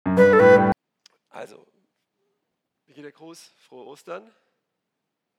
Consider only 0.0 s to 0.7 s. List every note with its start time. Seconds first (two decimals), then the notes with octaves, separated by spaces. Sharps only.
0.06 F#2
0.17 G2 B4
0.33 A4
0.39 A2 B4
0.56 G3